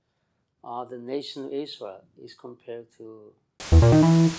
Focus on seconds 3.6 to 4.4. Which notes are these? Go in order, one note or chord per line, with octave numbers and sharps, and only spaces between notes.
E2
A#2
D#3
E3